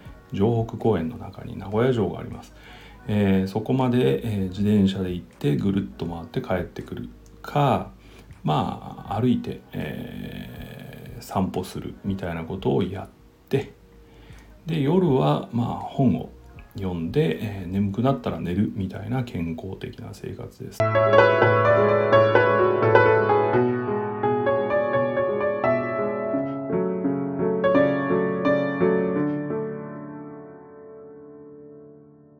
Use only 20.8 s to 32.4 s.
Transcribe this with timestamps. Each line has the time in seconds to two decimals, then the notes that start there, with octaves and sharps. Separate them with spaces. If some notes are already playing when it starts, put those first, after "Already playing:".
Already playing: A2 E5
20.95 C#5
21.07 G#3
21.13 C#5
21.18 B4
21.42 A2 B4
21.65 D5
21.77 G#3
21.88 D5
22.12 A2 C#5
22.35 B4
22.47 G#3
22.59 F#4
22.82 A2 A4
22.95 B4
23.06 A4
23.17 G#3
23.29 G#4
23.53 B2 F#4
23.88 G#3
24.23 B2 G#4
24.46 C#5
24.58 G#3
24.70 D5
24.93 B2 C#5
25.17 C#5
25.29 G#3
25.40 D5
25.63 B2 E5
25.99 G#3
26.33 C#3
26.70 F#3 A3
27.04 C#3
27.39 F#3 A3
27.64 C#5
27.75 C#3 D5
28.10 F#3 A3
28.45 C#3 D5
28.81 F#3 A3
29.16 D3
29.50 A3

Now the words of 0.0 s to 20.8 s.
城北公園の中に名古屋城があります、えー、そこまで、え自転車で行ってぐるっと回って帰ってくるかまあ歩いて、え散歩するみたいなことをやってで夜はまあ本を読んで、えー、眠くなったら寝るみたいな健康的な生活です。